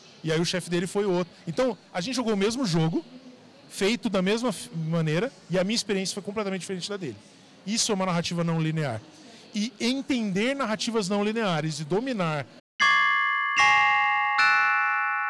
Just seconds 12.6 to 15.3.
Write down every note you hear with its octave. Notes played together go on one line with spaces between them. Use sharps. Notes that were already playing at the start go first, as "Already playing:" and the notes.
C#6 D6 G#6 A6 C7 F#7
G#5 C#6 A#6 C7 E7 F7
E6 F#6 A6 D7 E7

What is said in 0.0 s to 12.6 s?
E aí o chefe dele foi outro. Então, a gente jogou o mesmo jogo, feito da mesma maneira, e a minha experiência foi completamente diferente da dele. Isso é uma narrativa não linear. E entender narrativas não lineares e dominar